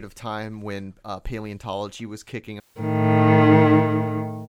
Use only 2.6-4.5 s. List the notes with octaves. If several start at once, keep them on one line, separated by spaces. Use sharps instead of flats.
A2 D#3